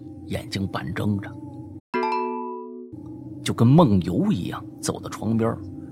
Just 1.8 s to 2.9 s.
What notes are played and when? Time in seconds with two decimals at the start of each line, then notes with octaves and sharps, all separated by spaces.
1.94 B3 F#4 A4 B5
2.03 A5
2.12 B5